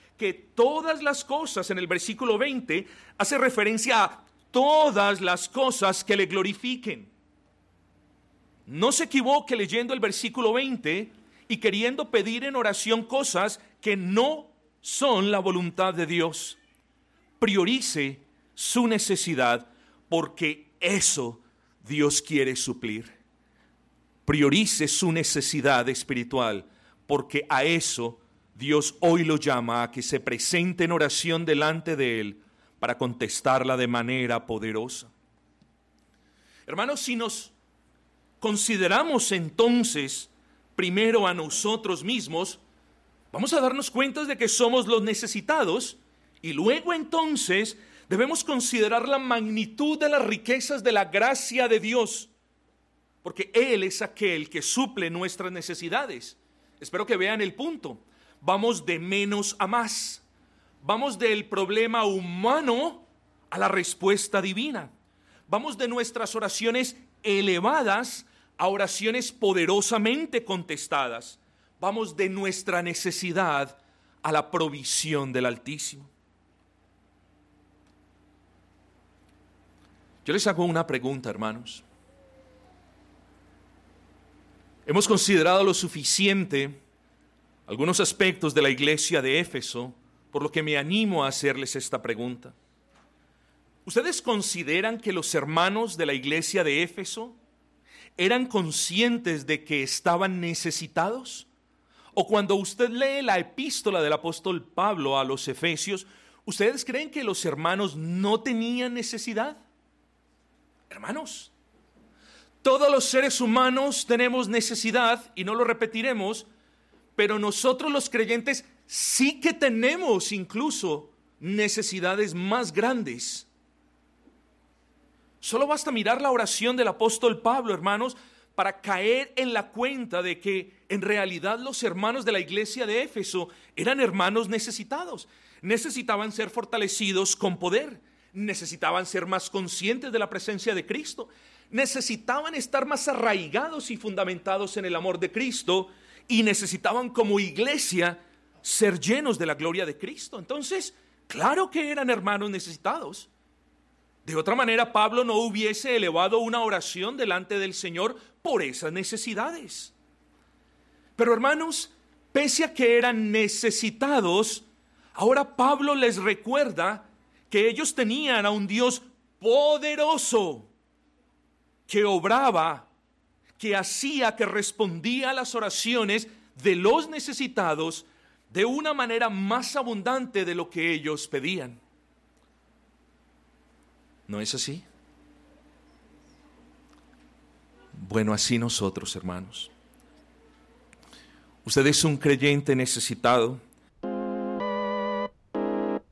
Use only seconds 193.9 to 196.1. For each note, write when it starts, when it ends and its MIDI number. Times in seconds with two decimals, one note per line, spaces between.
194.03 194.59 56
194.03 194.59 60
194.03 194.59 65
194.60 195.26 56
194.60 195.26 71
194.60 195.26 74
194.60 195.26 83
195.55 195.97 56
195.55 195.97 60
195.55 195.97 62
195.55 195.97 64
195.55 195.97 68
195.55 195.97 70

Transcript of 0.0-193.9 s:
que todas las cosas en el versículo 20 hace referencia a todas las cosas que le glorifiquen. No se equivoque leyendo el versículo 20 y queriendo pedir en oración cosas que no son la voluntad de Dios. Priorice su necesidad porque eso Dios quiere suplir. Priorice su necesidad espiritual porque a eso Dios hoy lo llama a que se presente en oración delante de Él para contestarla de manera poderosa. Hermanos, si nos consideramos entonces primero a nosotros mismos, vamos a darnos cuenta de que somos los necesitados y luego entonces debemos considerar la magnitud de las riquezas de la gracia de Dios, porque Él es aquel que suple nuestras necesidades. Espero que vean el punto. Vamos de menos a más. Vamos del problema humano a la respuesta divina. Vamos de nuestras oraciones elevadas a oraciones poderosamente contestadas, vamos de nuestra necesidad a la provisión del Altísimo. Yo les hago una pregunta, hermanos. Hemos considerado lo suficiente algunos aspectos de la iglesia de Éfeso, por lo que me animo a hacerles esta pregunta. ¿Ustedes consideran que los hermanos de la iglesia de Éfeso eran conscientes de que estaban necesitados? O cuando usted lee la epístola del apóstol Pablo a los Efesios, ¿ustedes creen que los hermanos no tenían necesidad? Hermanos, todos los seres humanos tenemos necesidad, y no lo repetiremos, pero nosotros los creyentes sí que tenemos incluso necesidades más grandes. Solo basta mirar la oración del apóstol Pablo, hermanos, para caer en la cuenta de que en realidad los hermanos de la iglesia de Éfeso eran hermanos necesitados. Necesitaban ser fortalecidos con poder, necesitaban ser más conscientes de la presencia de Cristo, necesitaban estar más arraigados y fundamentados en el amor de Cristo y necesitaban como iglesia ser llenos de la gloria de Cristo. Entonces, claro que eran hermanos necesitados. De otra manera, Pablo no hubiese elevado una oración delante del Señor por esas necesidades. Pero hermanos, pese a que eran necesitados, ahora Pablo les recuerda que ellos tenían a un Dios poderoso que obraba, que hacía, que respondía a las oraciones de los necesitados de una manera más abundante de lo que ellos pedían. ¿No es así? Bueno, así nosotros, hermanos. Usted es un creyente necesitado